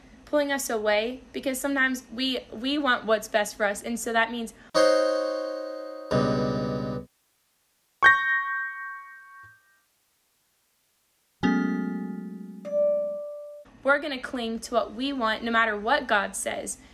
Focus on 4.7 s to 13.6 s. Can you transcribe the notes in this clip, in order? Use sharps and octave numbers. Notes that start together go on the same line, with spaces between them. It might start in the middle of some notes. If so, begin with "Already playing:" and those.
D#4 F#4 C5 C#5 C6
C#2 G2 B2
C#6 G6 A#6
F#3 G#3 A3 B3 C#4 G#5
D5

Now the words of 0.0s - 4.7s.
pulling us away because sometimes we we want what's best for us. And so that means